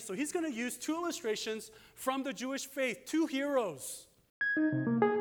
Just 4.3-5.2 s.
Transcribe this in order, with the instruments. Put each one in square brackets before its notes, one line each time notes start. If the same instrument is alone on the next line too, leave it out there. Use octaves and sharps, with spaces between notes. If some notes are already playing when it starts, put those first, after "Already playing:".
[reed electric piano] G#6
D#4
C3
A#3
G#4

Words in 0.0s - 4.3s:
So he's going to use two illustrations from the Jewish faith, two heroes.